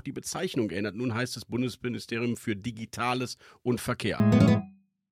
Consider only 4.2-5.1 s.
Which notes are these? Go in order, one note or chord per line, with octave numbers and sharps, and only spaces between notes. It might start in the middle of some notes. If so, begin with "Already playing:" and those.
Already playing: A2 G#3
B3
C#4
B3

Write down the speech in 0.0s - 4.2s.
die Bezeichnung geändert. Nun heißt es Bundesministerium für Digitales und Verkehr.